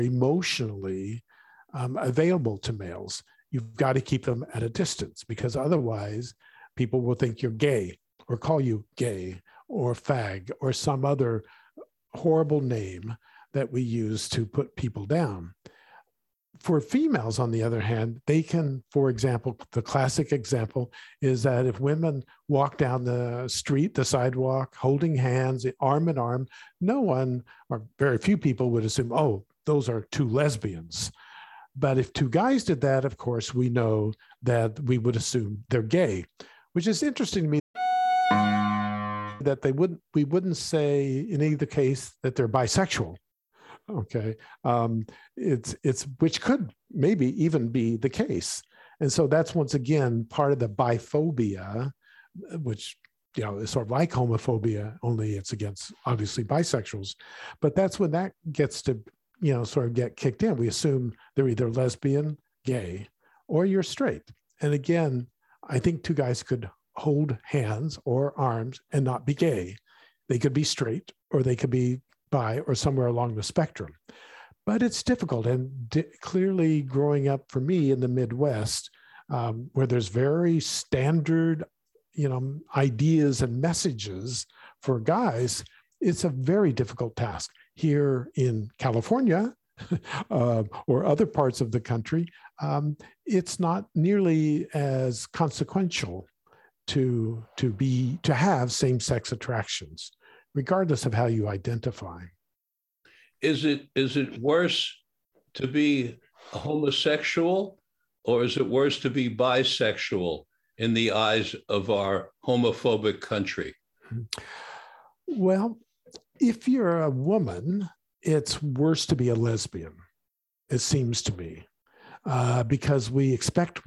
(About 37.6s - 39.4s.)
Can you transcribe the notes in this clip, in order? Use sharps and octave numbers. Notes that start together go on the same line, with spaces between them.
F#5
G#2